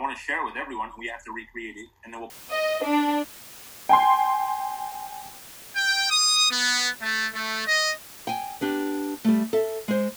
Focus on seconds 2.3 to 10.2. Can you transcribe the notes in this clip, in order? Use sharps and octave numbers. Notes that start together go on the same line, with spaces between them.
D#5
D4
G5 G#5 C6
G5
D#6
B3
A3
A3
D#5
G5 G#5
B3 D4 G4
G3 A3
A4 E5
G#3 C5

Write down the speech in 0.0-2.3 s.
want to share it with everyone. We have to recreate it, and then we'll